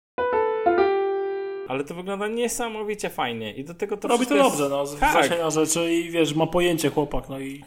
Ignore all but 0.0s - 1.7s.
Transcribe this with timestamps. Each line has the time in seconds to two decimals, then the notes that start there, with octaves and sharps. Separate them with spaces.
0.18 B4
0.33 A4
0.66 F4
0.78 G4